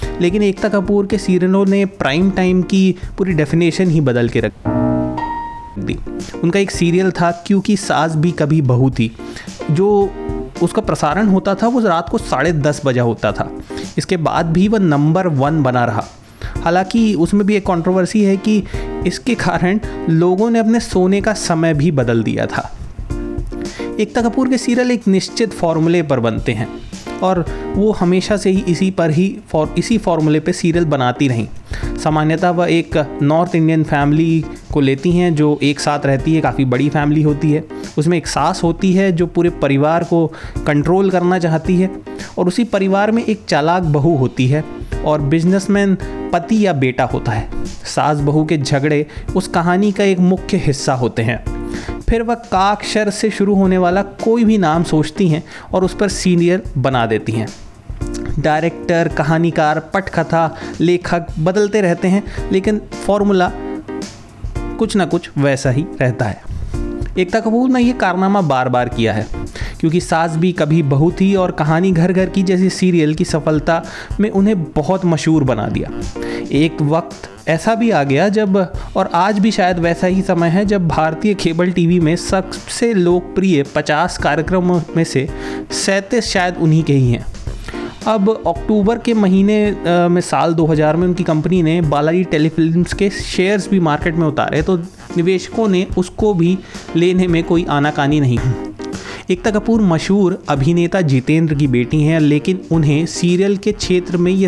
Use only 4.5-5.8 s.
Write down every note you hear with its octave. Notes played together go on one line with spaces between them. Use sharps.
B1
A#5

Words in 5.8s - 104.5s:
दी। उनका एक सीरियल था, क्योंकि सास भी कभी बहू थी। जो उसका प्रसारण होता था, वो रात को साढ़े दस बजा होता था। इसके बाद भी वह नंबर वन बना रहा। हालाँकि उसमें भी एक कंट्रोवर्सी है कि इसके कारण लोगों ने अपने सोने का समय भी बदल दिया था। एकता कपूर के सीरियल एक निश्चित फॉर्मूले पर बनते हैं। और वो हमेशा से ही इसी पर ही फॉर, इसी फॉर्मूले पे सीरियल बनाती रहीं। सामान्यतः वह एक नॉर्थ इंडियन फैमिली को लेती हैं जो एक साथ रहती है, काफ़ी बड़ी फैमिली होती है। उसमें एक सास होती है जो पूरे परिवार को कंट्रोल करना चाहती है और उसी परिवार में एक चालाक बहू होती है और बिजनेसमैन पति या बेटा होता है। सास बहू के झगड़े उस कहानी का एक मुख्य हिस्सा होते हैं। फिर वह काक्षर से शुरू होने वाला कोई भी नाम सोचती हैं और उस पर सीनियर बना देती हैं। डायरेक्टर, कहानीकार, पटकथा, लेखक बदलते रहते हैं, लेकिन फॉर्मूला कुछ ना कुछ वैसा ही रहता है। एकता कपूर ने यह कारनामा बार बार किया है, क्योंकि सास भी कभी बहू थी और कहानी घर घर की जैसी सीरियल की सफलता में उन्हें बहुत मशहूर बना दिया। एक वक्त ऐसा भी आ गया जब, और आज भी शायद वैसा ही समय है जब भारतीय केबल टीवी में सबसे लोकप्रिय 50 कार्यक्रमों में से सैंतीस शायद उन्हीं के ही हैं। अब अक्टूबर के महीने में साल 2000 में उनकी कंपनी ने बालाजी टेलीफिल्म्स के शेयर्स भी मार्केट में उतारे तो निवेशकों ने उसको भी लेने में कोई आनाकानी नहीं एकता कपूर मशहूर अभिनेता जितेंद्र की बेटी हैं, लेकिन उन्हें सीरियल के क्षेत्र में ये